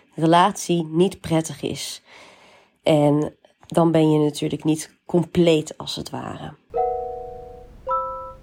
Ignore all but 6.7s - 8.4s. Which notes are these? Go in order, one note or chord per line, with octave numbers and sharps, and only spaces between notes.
A#4 B4 E5 F#5
C5 B5 E6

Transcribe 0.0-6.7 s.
relatie niet prettig is. En dan ben je natuurlijk niet compleet als het ware.